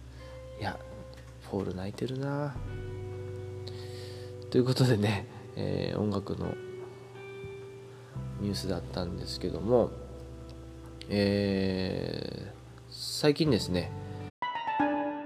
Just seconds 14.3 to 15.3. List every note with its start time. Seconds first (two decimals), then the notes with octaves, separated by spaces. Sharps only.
14.42 B5
14.55 A#5
14.67 A5
14.80 D4 G#5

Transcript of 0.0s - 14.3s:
いやポール泣いてるな。ということでね、えー音楽のニュースだったんですけども、えー最近ですね、